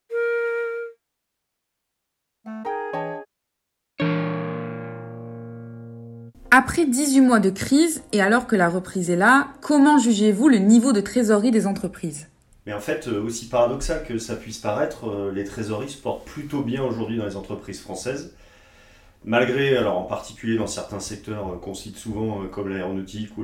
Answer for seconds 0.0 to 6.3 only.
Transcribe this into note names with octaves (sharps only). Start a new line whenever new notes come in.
A#4
A3 F#5
D#4 G#4 A#4 G5 A#5
E3 D4 C#5 D#5 G5 A5
A#2 E3 D4 A#4 C#5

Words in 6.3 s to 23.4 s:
Après 18 mois de crise et alors que la reprise est là, comment jugez-vous le niveau de trésorerie des entreprises? Mais en fait, euh, aussi paradoxal que ça puisse paraître, euh, les trésoreries se portent plutôt bien aujourd'hui dans les entreprises françaises. Malgré, alors en particulier dans certains secteurs euh, qu'on cite souvent, euh, comme l'aéronautique ou